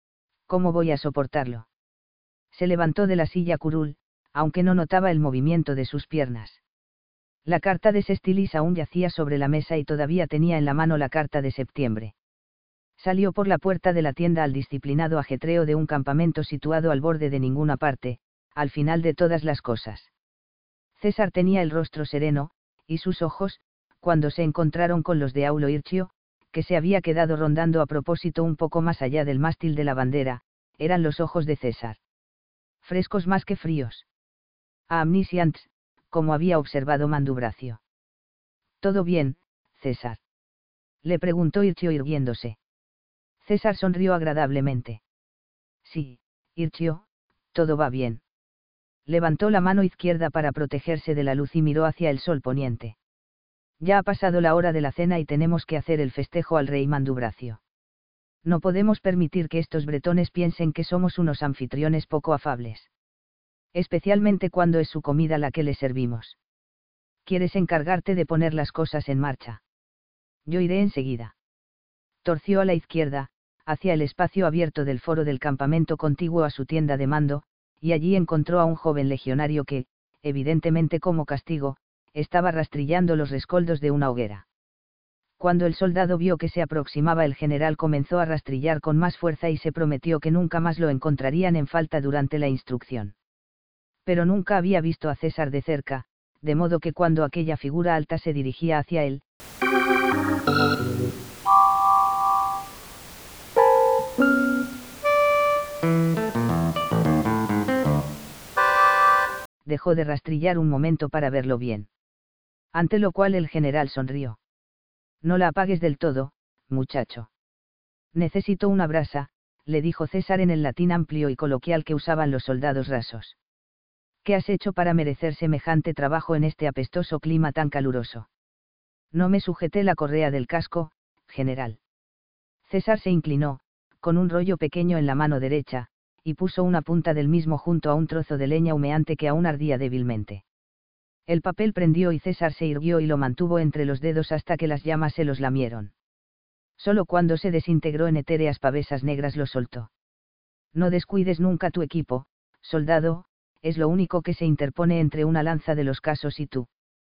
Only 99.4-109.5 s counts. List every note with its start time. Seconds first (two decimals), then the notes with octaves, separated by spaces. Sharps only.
99.62 C4 F#4 G4 G5
100.12 G2 C#4 D#4
100.47 G2 D3 B3 E6 F6
100.79 G2 B2
101.45 G5 B5 C#6 D6
103.57 A#4 C5 G#5 A5 B5
104.18 B3 C#4 F6
105.05 D5
105.83 E3
106.17 A3
106.35 A#2
106.49 E2
106.76 D5
106.91 A1
107.05 D#2
107.25 A2
107.49 G#2
107.68 C4
107.85 D2
108.57 G4 B4 C5 D5